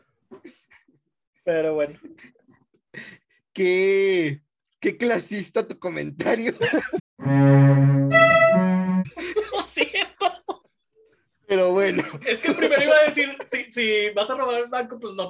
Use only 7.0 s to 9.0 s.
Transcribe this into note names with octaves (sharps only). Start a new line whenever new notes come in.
C#3
E5
F#3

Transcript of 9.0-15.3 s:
Lo siento. pero bueno. Es que primero iba a decir, si, si vas a robar el banco, pues no